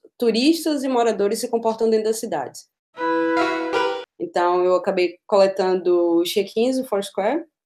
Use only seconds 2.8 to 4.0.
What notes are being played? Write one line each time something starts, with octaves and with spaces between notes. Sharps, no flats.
E4 B4
F#4 E5 F5
G4 A#4 B4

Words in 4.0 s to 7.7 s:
Então eu acabei coletando check-ins do Foursquare